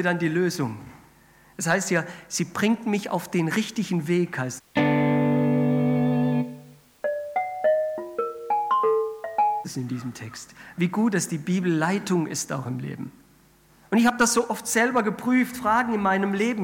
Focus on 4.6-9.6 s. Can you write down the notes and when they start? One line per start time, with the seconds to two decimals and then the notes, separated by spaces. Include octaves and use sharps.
4.77 D3 B3 D4
7.04 D5
7.36 F#5
7.64 D#5
7.98 F4
8.18 A#4
8.50 G#5
8.71 C6
8.83 A4
9.24 E5
9.38 G#5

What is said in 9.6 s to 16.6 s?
es in diesem Text. Wie gut, dass die Bibel Leitung ist auch im Leben. Und ich habe das so oft selber geprüft, Fragen in meinem Leben.